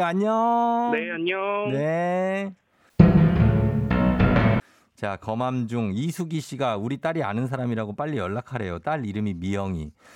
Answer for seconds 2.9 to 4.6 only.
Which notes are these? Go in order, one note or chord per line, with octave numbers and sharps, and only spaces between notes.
E3 F#3 G#3
G2 F3
C#2 A2
B1
F1 B1 G2
A2 G3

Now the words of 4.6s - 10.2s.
자, 검암중 이수기 씨가 우리 딸이 아는 사람이라고 빨리 연락하래요. 딸 이름이 미영이.